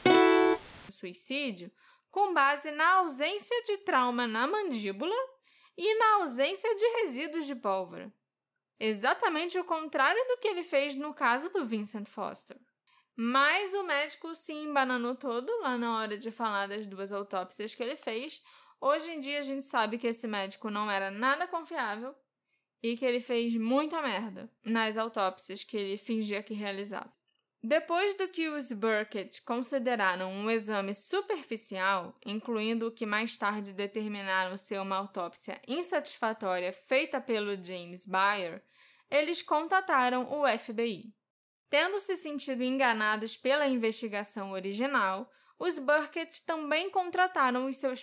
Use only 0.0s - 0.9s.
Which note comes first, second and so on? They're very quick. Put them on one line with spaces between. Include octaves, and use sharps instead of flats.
F#4 E4 A4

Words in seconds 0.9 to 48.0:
suicídio com base na ausência de trauma na mandíbula e na ausência de resíduos de pólvora. Exatamente o contrário do que ele fez no caso do Vincent Foster. Mas o médico se embananou todo lá na hora de falar das duas autópsias que ele fez. Hoje em dia a gente sabe que esse médico não era nada confiável e que ele fez muita merda nas autópsias que ele fingia que realizava. Depois do que os Burkett consideraram um exame superficial, incluindo o que mais tarde determinaram ser uma autópsia insatisfatória feita pelo James Bayer, eles contataram o FBI. Tendo se sentido enganados pela investigação original, os Burkett também contrataram os seus